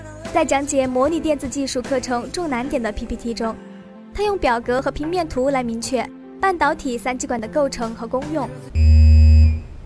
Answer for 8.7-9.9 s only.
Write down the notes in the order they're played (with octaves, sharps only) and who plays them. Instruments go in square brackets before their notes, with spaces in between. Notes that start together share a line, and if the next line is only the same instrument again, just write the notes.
[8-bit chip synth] D#2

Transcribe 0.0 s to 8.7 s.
在讲解模拟电子技术课程重难点的 PPT 中，他用表格和平面图来明确半导体三极管的构成和功用，